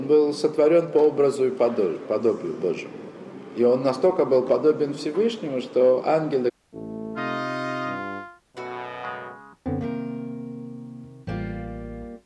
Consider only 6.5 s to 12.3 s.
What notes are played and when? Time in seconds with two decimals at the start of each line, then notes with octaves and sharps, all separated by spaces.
6.74 A1 A3
7.17 C3 D#4 F4 D#5
7.85 G2
8.57 F#2 B2 A3 F#4 B4
9.03 C#3 G#3
9.66 F#2 D3 B3 C4
9.81 C3 D#3 A#3 A#4
11.27 A1 G3 A#3 F4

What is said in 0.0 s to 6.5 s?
был сотворен по образу и подобию Божьему. И он настолько был подобен Всевышнему, что ангелы,